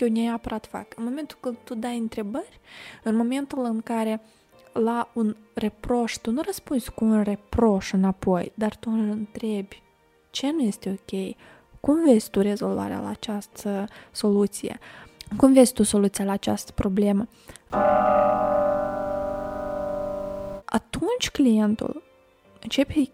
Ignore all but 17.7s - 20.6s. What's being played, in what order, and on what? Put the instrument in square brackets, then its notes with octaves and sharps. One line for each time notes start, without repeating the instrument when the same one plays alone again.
[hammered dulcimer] B2 D3 G3 G#3